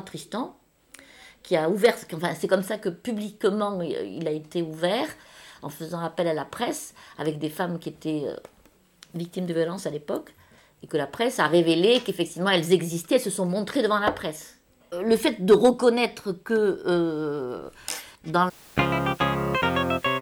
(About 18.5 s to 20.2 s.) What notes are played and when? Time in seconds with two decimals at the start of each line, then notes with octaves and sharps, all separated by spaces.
18.78 C#2 C#3 F3 F4
18.92 E4
19.06 G4
19.20 C#2 C#3 F3 G#4
19.55 C5
19.62 F2 C3 F3 A#4
19.76 C#5
19.90 E5
20.04 C3 C#5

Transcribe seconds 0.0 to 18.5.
Tristan, qui a ouvert, enfin, c'est comme ça que publiquement il a été ouvert, en faisant appel à la presse, avec des femmes qui étaient euh, victimes de violences à l'époque, et que la presse a révélé qu'effectivement elles existaient, elles se sont montrées devant la presse. Euh, le fait de reconnaître que euh,